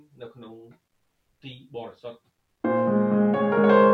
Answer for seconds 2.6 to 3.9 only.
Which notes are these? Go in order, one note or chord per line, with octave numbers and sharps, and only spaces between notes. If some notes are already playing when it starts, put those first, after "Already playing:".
A#2 C5
G#3
G#3
G#3 C#5
A#4
G#3
C#5
C5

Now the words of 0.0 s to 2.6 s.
នៅក្នុងទីបរិសុទ្ធ